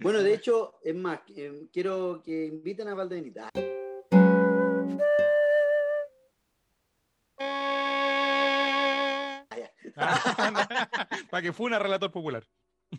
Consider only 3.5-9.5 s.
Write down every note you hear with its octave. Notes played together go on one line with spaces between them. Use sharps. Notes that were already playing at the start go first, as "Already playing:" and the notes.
G4 C5 G5
F#3 G#3 C#4 B4
D5
C5
C#4 C#5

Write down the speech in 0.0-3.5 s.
Bueno, de hecho, es más, eh, quiero que inviten a Valdebenita.